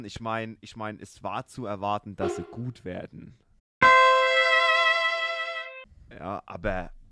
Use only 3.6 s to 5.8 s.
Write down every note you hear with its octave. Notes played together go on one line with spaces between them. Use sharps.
C5 E5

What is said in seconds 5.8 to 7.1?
Ja, aber